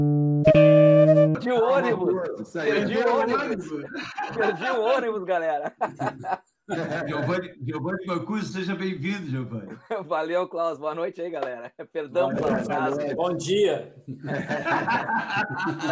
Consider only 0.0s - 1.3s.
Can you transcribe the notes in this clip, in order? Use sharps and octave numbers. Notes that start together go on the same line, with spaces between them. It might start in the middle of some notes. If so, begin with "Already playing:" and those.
Already playing: D3
D3 D#5
D#3 D5
D#5
D5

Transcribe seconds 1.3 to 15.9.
Perdi o ônibus. Perdi o ônibus. Perdi o ônibus, galera. Giovanni, Giovanni Mancuso, seja bem-vindo, Giovanni. Valeu, Klaus. Boa noite aí, galera. Perdão pelo atraso. Bom dia.